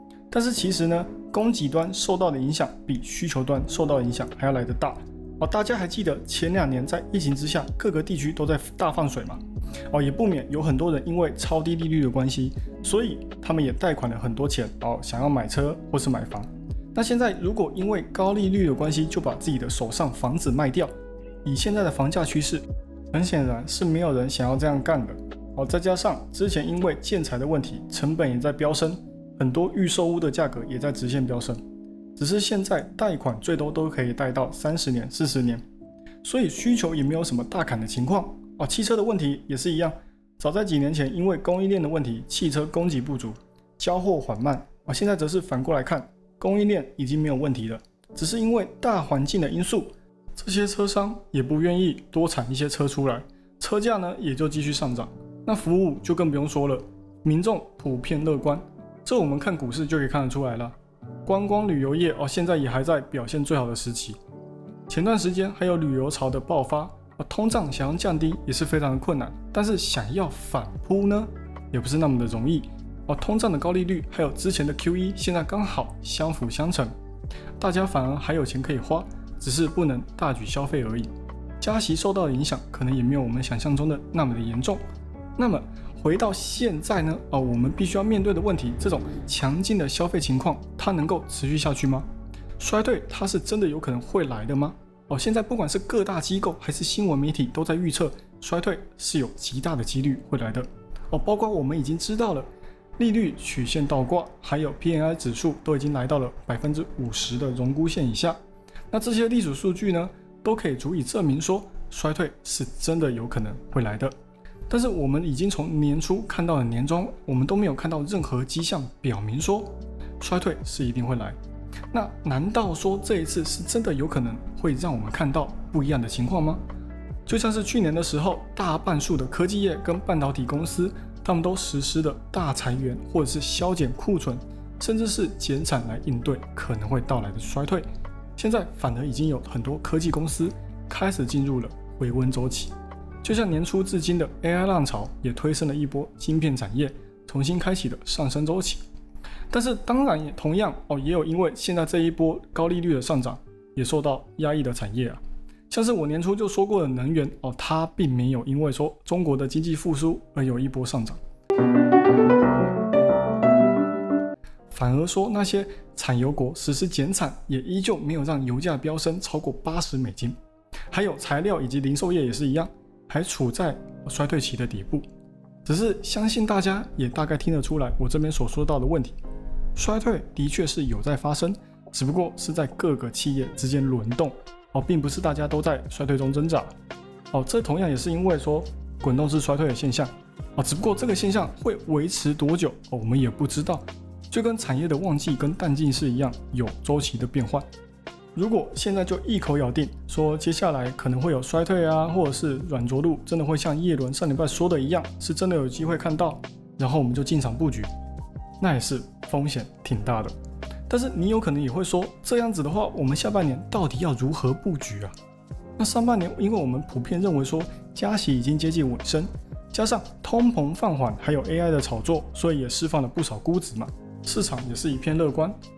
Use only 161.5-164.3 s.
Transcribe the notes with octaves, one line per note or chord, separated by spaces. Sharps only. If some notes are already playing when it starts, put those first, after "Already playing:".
Already playing: G4
B2
D4
D4 F#4
G4
B2
A4
B2 B4
C2
F#3
A3
C3 D5
C2
A3
B2 E5
G3
D4
G3
D4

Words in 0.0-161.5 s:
但是其实呢，供给端受到的影响比需求端受到的影响还要来得大。哦，大家还记得前两年在疫情之下，各个地区都在大放水吗？哦，也不免有很多人因为超低利率的关系，所以他们也贷款了很多钱，哦，想要买车或是买房。那现在如果因为高利率的关系就把自己的手上房子卖掉，以现在的房价趋势，很显然是没有人想要这样干的。哦，再加上之前因为建材的问题，成本也在飙升，很多预售屋的价格也在直线飙升。只是现在贷款最多都可以贷到三十年、四十年，所以需求也没有什么大砍的情况。哦，汽车的问题也是一样，早在几年前因为供应链的问题，汽车供给不足，交货缓慢。啊，现在则是反过来看。供应链已经没有问题了，只是因为大环境的因素，这些车商也不愿意多产一些车出来，车价呢也就继续上涨。那服务就更不用说了，民众普遍乐观，这我们看股市就可以看得出来了。观光旅游业哦，现在也还在表现最好的时期。前段时间还有旅游潮的爆发，啊，通胀想要降低也是非常的困难，但是想要反扑呢，也不是那么的容易。哦，通胀的高利率还有之前的 QE，现在刚好相辅相成，大家反而还有钱可以花，只是不能大举消费而已。加息受到的影响可能也没有我们想象中的那么的严重。那么回到现在呢？哦，我们必须要面对的问题，这种强劲的消费情况，它能够持续下去吗？衰退它是真的有可能会来的吗？哦，现在不管是各大机构还是新闻媒体都在预测衰退是有极大的几率会来的。哦，包括我们已经知道了。利率曲线倒挂，还有 PNI 指数都已经来到了百分之五十的荣枯线以下。那这些历史数据呢，都可以足以证明说衰退是真的有可能会来的。但是我们已经从年初看到了年终，我们都没有看到任何迹象表明说衰退是一定会来。那难道说这一次是真的有可能会让我们看到不一样的情况吗？就像是去年的时候，大半数的科技业跟半导体公司。他们都实施的大裁员，或者是削减库存，甚至是减产来应对可能会到来的衰退。现在反而已经有很多科技公司开始进入了回温周期，就像年初至今的 AI 浪潮，也推升了一波晶片产业 重新开启的上升周期。但是当然也同样哦，也有因为现在这一波高利率的上涨，也受到压抑的产业啊。像是我年初就说过的能源哦，它并没有因为说中国的经济复苏而有一波上涨，